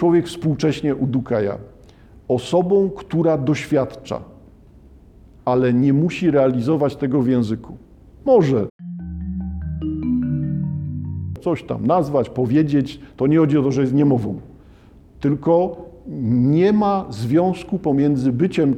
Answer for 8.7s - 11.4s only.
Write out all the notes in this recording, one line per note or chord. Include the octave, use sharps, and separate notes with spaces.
F3
D#2
F#3
D#2
D#3
D#4
B3
D3
F#3
F#2
B3
F#2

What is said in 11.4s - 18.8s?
coś tam nazwać, powiedzieć, to nie chodzi o to, że jest niemową, tylko nie ma związku pomiędzy byciem